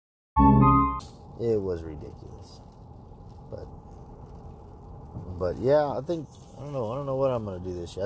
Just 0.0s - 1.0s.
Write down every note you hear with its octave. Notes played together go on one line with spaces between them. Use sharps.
C2 C3 E3 G#3 C#4 A5 C#6
C6 D#6